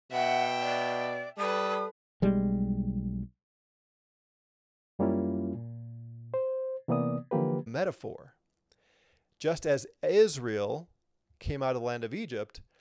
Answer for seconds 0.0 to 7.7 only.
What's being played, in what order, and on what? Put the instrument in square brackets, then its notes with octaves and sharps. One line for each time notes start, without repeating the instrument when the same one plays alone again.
[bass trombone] B2 [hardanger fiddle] E5 G5 [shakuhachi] F#5
[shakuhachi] D5
[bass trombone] G3 [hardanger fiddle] A4 B4 [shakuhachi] D#6
[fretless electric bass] B1 G3 G#3
[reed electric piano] F#2 G3 A#3 C#4 E4 F4
A#2
C5
C3 E3 A#3 B3 D5 D#6
D3 E3 F3 A#3 G4 B4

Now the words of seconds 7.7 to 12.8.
metaphor. Just as Israel came out of the land of Egypt,